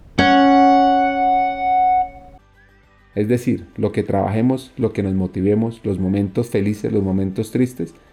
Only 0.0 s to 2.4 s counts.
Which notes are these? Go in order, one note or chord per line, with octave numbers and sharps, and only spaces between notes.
C#4 F#5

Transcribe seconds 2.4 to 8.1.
Es decir, lo que trabajemos, lo que nos motivemos, los momentos felices, los momentos tristes,